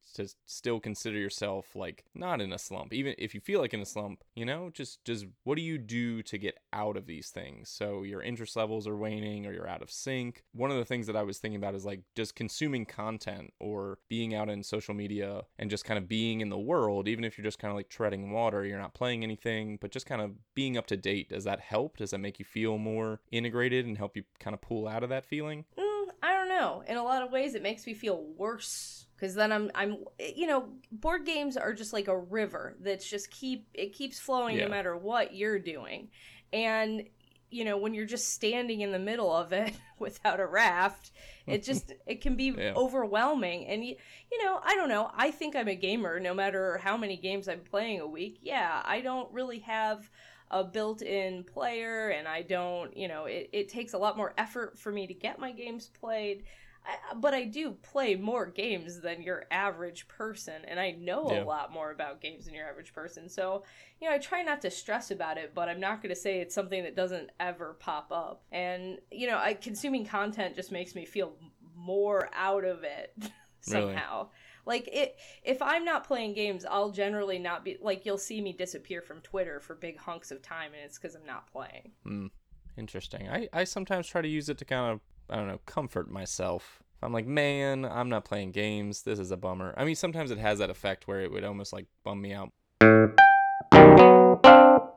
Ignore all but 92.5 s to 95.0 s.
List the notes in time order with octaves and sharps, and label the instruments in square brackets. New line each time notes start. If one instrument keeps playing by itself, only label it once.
[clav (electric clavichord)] A2
G5
B1 F#2 D#3 G3
F#3 B3
C4 D4 F5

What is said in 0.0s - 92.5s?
to still consider yourself like not in a slump? Even if you feel like in a slump you know just just what do you do to get out of these things? So your interest levels are waning or you're out of sync. One of the things that i was thinking about is like just consuming content or being out in social media and just kind of being in the world even if you're just kind of like treading water you're not playing anything but just kind of being up to date. Does that help? Does that make you feel more integrated and help you kind of pull out of that feeling? Mm, I don't know. In a lot of ways, it makes me feel worse because then I'm I'm you know board games are just like a river that's just keep it keeps flowing Yeah. no matter what you're doing, and you know when you're just standing in the middle of it without a raft it just it can be Yeah. overwhelming and you, you know i don't know i think i'm a gamer no matter how many games i'm playing a week yeah i don't really have a built-in player and i don't you know it, it takes a lot more effort for me to get my games played I, but I do play more games than your average person, and I know Yeah. a lot more about games than your average person. So, you know, I try not to stress about it, but I'm not going to say it's something that doesn't ever pop up. And, you know, I, consuming content just makes me feel more out of it Really? Like it, if I'm not playing games, I'll generally not be like you'll see me disappear from Twitter for big hunks of time, and it's because I'm not playing. Hmm. Interesting. I, I sometimes try to use it to kind of, I don't know, comfort myself. I'm like, man, I'm not playing games. This is a bummer. I mean, sometimes it has that effect where it would almost like bum me out